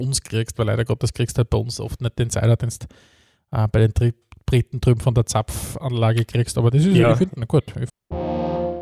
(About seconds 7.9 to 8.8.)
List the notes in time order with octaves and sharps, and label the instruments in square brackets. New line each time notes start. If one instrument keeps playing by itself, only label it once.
[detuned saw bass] D#2 [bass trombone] F3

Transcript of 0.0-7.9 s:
uns kriegst, weil leider Gottes kriegst du halt bei uns oft nicht den Cider, den du äh, bei den Tri Briten drüben von der Zapfanlage kriegst. Aber das ist, ja. ich finde gut. Ich